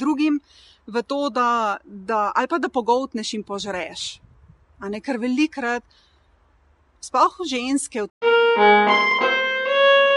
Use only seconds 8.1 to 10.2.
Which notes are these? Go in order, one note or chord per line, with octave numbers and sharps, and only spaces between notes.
A#4
G#3
C6
C5
C#5